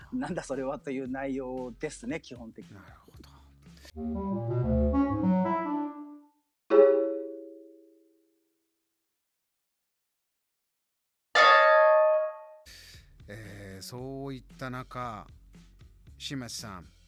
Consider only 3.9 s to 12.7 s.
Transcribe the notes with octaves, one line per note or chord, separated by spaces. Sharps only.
D#2
G3
A#2
B2
D2
C#4
G#2
F#3
E4
D4
E4 G4 G#4 C#5
C#5 D#5 F5 A5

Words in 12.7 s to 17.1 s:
えー、そういった中新町さん